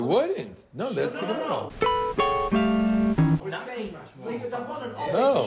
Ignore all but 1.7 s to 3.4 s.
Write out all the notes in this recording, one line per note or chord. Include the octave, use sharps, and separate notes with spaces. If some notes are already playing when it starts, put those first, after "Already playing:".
A4 B4 B5
G#4 A4 C#5 F#5 G5
G3 A3 G4 E5 F5
D#3 E3 C#4